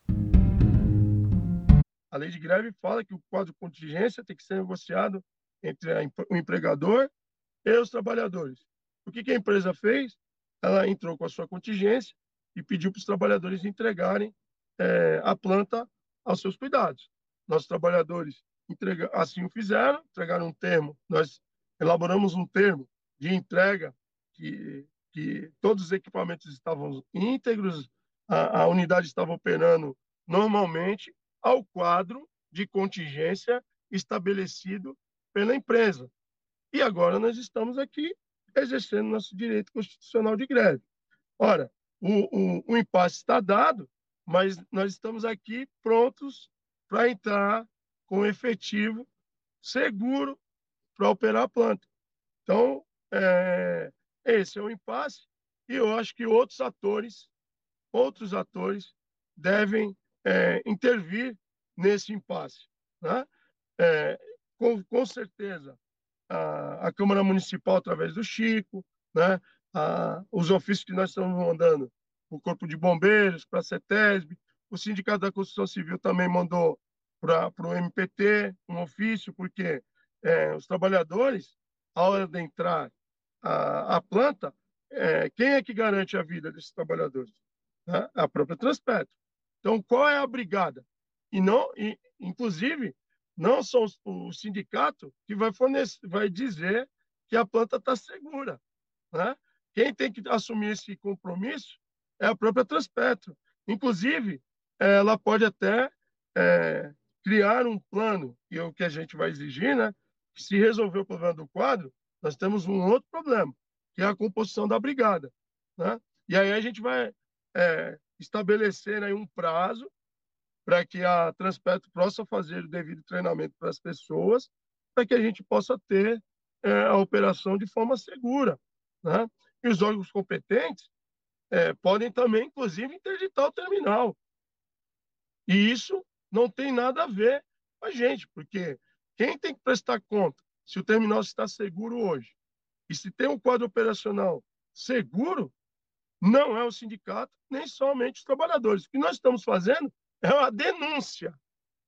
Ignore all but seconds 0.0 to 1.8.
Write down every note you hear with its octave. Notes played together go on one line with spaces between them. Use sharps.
G#2
G3
G#2
G#2
F3
D3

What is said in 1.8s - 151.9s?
A lei de greve fala que o quadro de contingência tem que ser negociado entre a, o empregador e os trabalhadores. O que, que a empresa fez? Ela entrou com a sua contingência e pediu para os trabalhadores entregarem é, a planta aos seus cuidados. Nossos trabalhadores entrega, assim o fizeram, entregaram um termo, nós elaboramos um termo de entrega que, que todos os equipamentos estavam íntegros, a, a unidade estava operando normalmente ao quadro de contingência estabelecido pela empresa. E agora nós estamos aqui exercendo nosso direito constitucional de greve. Ora, o, o, o impasse está dado, mas nós estamos aqui prontos para entrar com efetivo seguro para operar a planta. Então, é, esse é o impasse e eu acho que outros atores, outros atores devem é, intervir nesse impasse. Né? É, com, com, certeza, a, a, Câmara Municipal, através do Chico, né? a, os ofícios que nós estamos mandando, o Corpo de Bombeiros, para a CETESB, o Sindicato da Construção Civil também mandou para o MPT um ofício, porque é, os trabalhadores, a hora de entrar a, a planta, é, quem é que garante a vida desses trabalhadores? Né? A própria Transpetro. Então, qual é a brigada? E não, e, inclusive, não são o sindicato que vai fornecer, vai dizer que a planta está segura, né? quem tem que assumir esse compromisso é a própria Transpetro. Inclusive, ela pode até é, criar um plano, e é o que a gente vai exigir, né? Se resolver o problema do quadro, nós temos um outro problema, que é a composição da brigada. Né? E aí a gente vai é, estabelecer aí um prazo para que a Transpetro possa fazer o devido treinamento para as pessoas, para que a gente possa ter é, a operação de forma segura. Né? E os órgãos competentes é, podem também, inclusive, interditar o terminal. E isso não tem nada a ver com a gente, porque quem tem que prestar conta se o terminal está seguro hoje e se tem um quadro operacional seguro, não é o sindicato, nem somente os trabalhadores. O que nós estamos fazendo é uma denúncia.